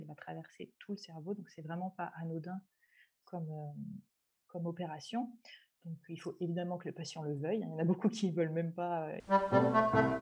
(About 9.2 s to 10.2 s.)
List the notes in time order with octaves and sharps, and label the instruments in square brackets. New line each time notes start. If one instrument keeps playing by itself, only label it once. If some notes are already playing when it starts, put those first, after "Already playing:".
[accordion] G3
[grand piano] B2 A3 C4 [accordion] G3
[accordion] A3
[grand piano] C2 [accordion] A3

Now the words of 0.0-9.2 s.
va traverser tout le cerveau. Donc, c'est vraiment pas anodin comme, comme opération. Donc, il faut évidemment que le patient le veuille. Il y en a beaucoup qui ne veulent même pas